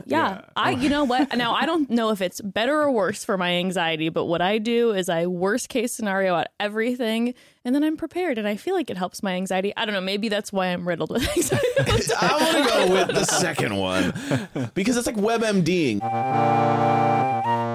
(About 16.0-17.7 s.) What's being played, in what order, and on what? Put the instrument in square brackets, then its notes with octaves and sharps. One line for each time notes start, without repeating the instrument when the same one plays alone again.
[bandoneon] A#2 [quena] G5
[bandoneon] A#2
C3
A#2 D3
[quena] G5
[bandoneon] C3
A#2
[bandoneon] A#2 [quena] A#5
[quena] A#5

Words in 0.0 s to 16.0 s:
Yeah. I, you know what? Now I don't know if it's better or worse for my anxiety, but what I do is I worst case scenario at everything, and then I'm prepared, and I feel like it helps my anxiety. I don't know. Maybe that's why I'm riddled with anxiety. I want to go with the second one because it's like WebMDing.